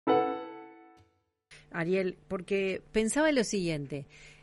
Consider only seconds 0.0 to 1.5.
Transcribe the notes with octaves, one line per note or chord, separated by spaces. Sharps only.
E4 A4 B4 F#5